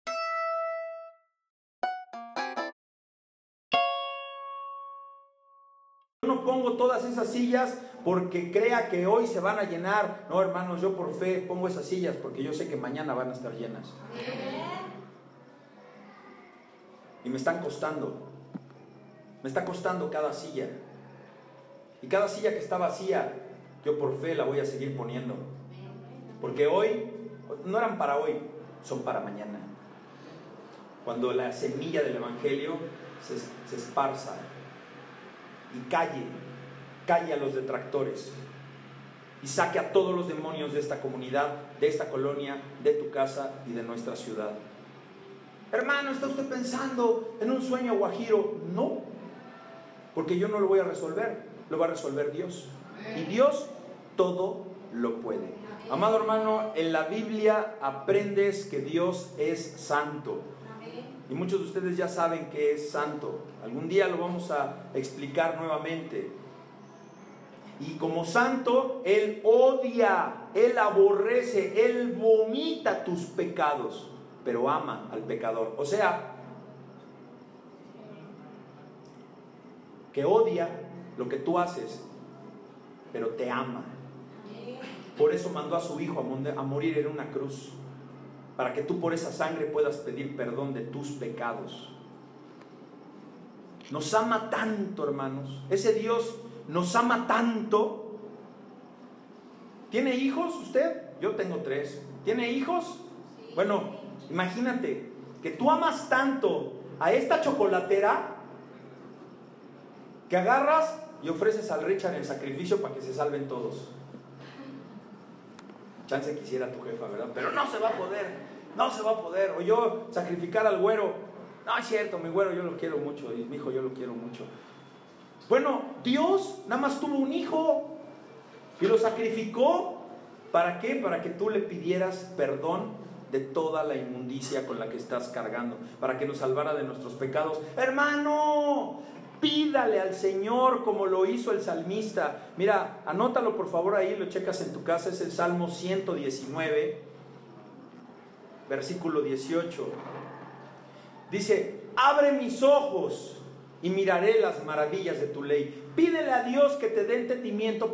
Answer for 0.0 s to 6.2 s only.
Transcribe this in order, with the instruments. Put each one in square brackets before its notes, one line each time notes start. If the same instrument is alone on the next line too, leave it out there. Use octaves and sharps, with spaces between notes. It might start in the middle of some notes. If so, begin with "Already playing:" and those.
[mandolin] E5
[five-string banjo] F#5
A#3
C4 F#4 G4 A#4 G#5
C4 E4 A4 D5
[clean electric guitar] C#5 [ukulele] F5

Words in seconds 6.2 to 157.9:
no pongo todas esas sillas porque crea que hoy se van a llenar. No, hermanos, yo por fe pongo esas sillas porque yo sé que mañana van a estar llenas. Y me están costando. Me está costando cada silla. Y cada silla que está vacía, yo por fe la voy a seguir poniendo. Porque hoy, no eran para hoy, son para mañana. Cuando la semilla del Evangelio se, se esparza y calle, calle a los detractores y saque a todos los demonios de esta comunidad, de esta colonia, de tu casa y de nuestra ciudad. Hermano, ¿está usted pensando en un sueño guajiro? No, porque yo no lo voy a resolver, lo va a resolver Dios. Y Dios todo lo puede. Amado hermano, en la Biblia aprendes que Dios es santo. Y muchos de ustedes ya saben que es santo. Algún día lo vamos a explicar nuevamente. Y como santo, Él odia, Él aborrece, Él vomita tus pecados, pero ama al pecador. O sea, que odia lo que tú haces, pero te ama. Por eso mandó a su hijo a morir en una cruz, para que tú por esa sangre puedas pedir perdón de tus pecados. Nos ama tanto, hermanos. Ese Dios nos ama tanto. ¿Tiene hijos usted? Yo tengo tres. ¿Tiene hijos? Bueno, imagínate que tú amas tanto a esta chocolatera que agarras y ofreces al Richard el sacrificio para que se salven todos. Chance quisiera tu jefa, ¿verdad? Pero no se va a poder, no se va a poder. O yo sacrificar al güero. No, es cierto, mi güero yo lo quiero mucho y mi hijo yo lo quiero mucho. Bueno, Dios nada más tuvo un hijo y lo sacrificó. ¿Para qué? Para que tú le pidieras perdón de toda la inmundicia con la que estás cargando, para que nos salvara de nuestros pecados. Hermano, Pídale al Señor como lo hizo el salmista. Mira, anótalo por favor ahí, lo checas en tu casa, es el Salmo 119, versículo 18. Dice, abre mis ojos y miraré las maravillas de tu ley. Pídele a Dios que te dé entendimiento